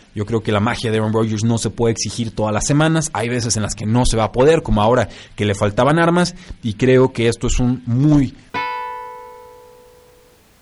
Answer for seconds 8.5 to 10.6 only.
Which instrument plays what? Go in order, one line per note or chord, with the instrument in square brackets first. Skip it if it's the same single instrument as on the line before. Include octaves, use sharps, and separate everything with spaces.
[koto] A4 B4